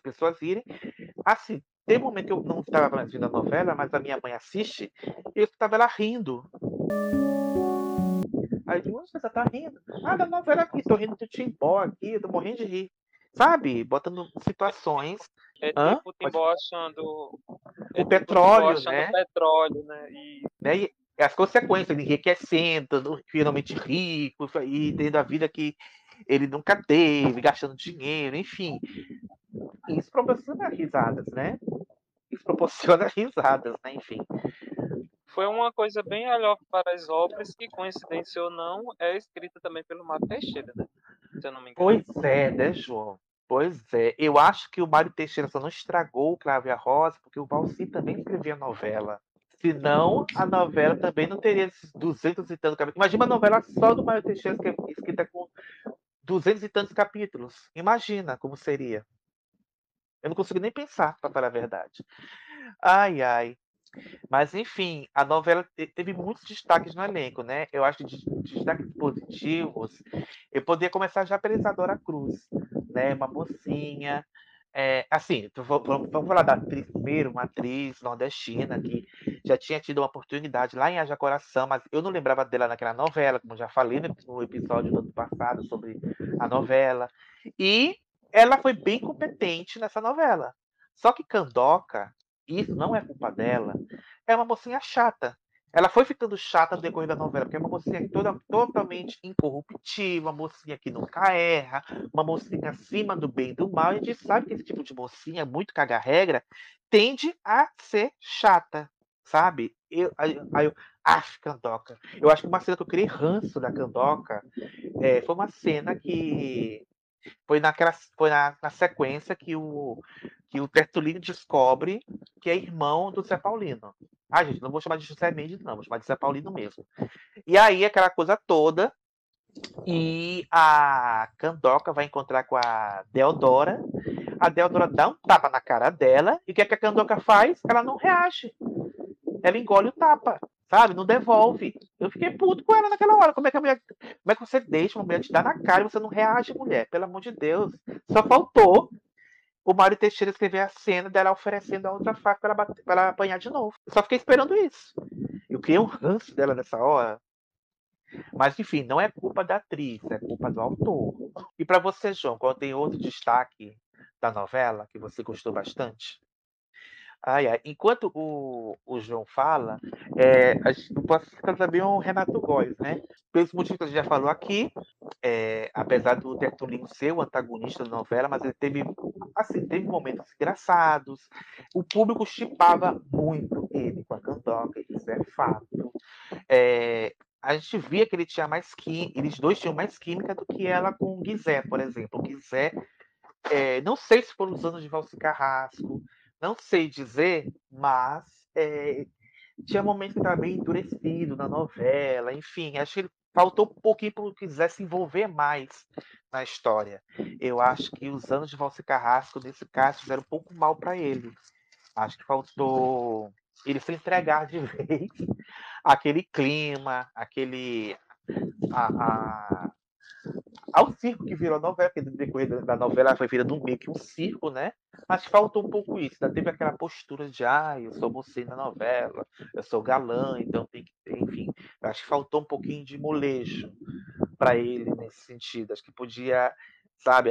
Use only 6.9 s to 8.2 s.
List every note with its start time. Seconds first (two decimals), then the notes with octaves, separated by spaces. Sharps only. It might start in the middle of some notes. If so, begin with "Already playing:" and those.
Already playing: G#3 D5
7.13 C#4
7.55 F#4
7.98 F#3